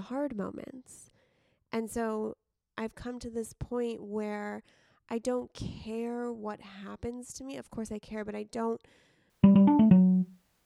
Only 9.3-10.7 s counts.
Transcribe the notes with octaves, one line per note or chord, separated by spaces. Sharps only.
G3
G3
D4
A3
F#3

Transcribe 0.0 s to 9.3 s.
hard moments. And so I've come to this point where I don't care what happens to me. Of course, I care, but I don't,